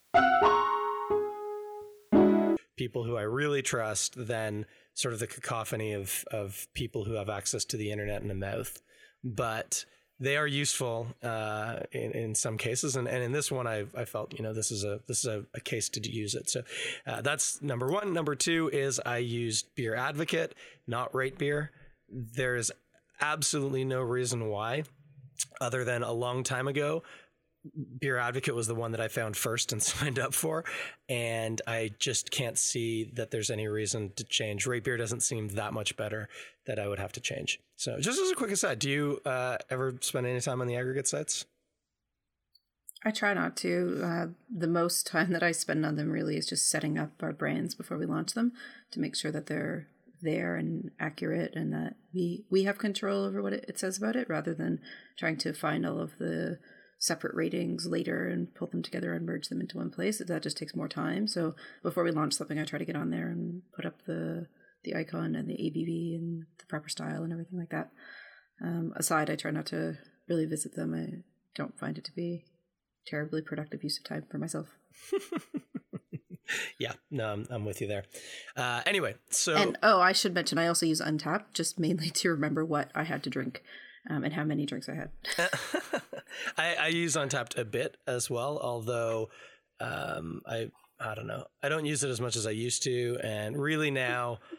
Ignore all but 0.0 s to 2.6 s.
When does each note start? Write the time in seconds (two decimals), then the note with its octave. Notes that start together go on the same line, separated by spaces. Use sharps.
0.14 F5 F#5 E6 F#6
0.41 G#4 A#5 C6 C#6
1.10 G#4
2.12 G#3 D4 E4 F#4